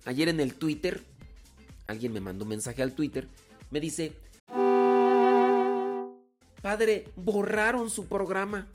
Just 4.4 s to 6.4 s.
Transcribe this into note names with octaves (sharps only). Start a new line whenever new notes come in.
B3 G4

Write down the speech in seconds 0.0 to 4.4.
Ayer en el Twitter. Alguien me mandó un mensaje al Twitter. Me dice,